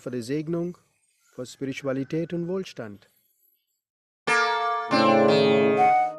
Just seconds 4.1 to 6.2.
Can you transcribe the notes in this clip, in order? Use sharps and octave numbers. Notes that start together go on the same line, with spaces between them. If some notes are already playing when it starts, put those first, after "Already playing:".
A#3 A4
A2 C#3 C4 D4
D#3
F#5